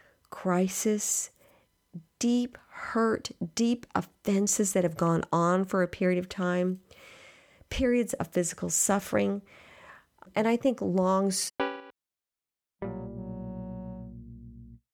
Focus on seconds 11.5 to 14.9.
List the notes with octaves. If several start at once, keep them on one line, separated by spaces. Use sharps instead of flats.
C#4 G4 B4
B1 A#2 F#3 G3
F#3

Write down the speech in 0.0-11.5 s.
crisis, deep hurt, deep offenses that have gone on for a period of time, periods of physical suffering, and I think long